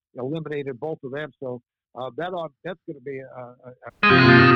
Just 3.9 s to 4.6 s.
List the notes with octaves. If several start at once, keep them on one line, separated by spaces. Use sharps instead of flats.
G#3
C3 F3
G#3
A#2 F3
A#2 D#3